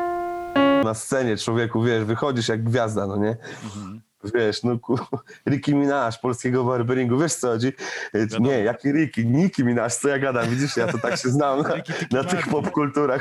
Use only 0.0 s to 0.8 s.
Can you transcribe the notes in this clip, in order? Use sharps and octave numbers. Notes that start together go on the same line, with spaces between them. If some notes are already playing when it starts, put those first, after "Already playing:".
Already playing: F4
C#4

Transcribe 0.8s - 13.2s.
na scenie, człowieku, wiesz, wychodzisz jak gwiazda, no nie? Wiesz, no ku, Ricky Minaj, polskiego barberingu, wiesz co chodzi? E, Nie, jaki Ricky, Nicki Minaj, co ja gadam, widzisz, ja to tak się znam na, na tych popkulturach